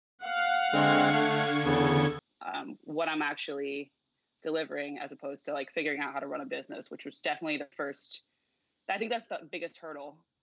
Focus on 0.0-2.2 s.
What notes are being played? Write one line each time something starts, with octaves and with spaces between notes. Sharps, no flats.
F5 F#5
D3 G#3 C4 C#6 G#6
A3
E2 C#3 B3 A4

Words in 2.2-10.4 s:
um, what I'm actually delivering as opposed to like figuring out how to run a business, which was definitely the first. I think that's the biggest hurdle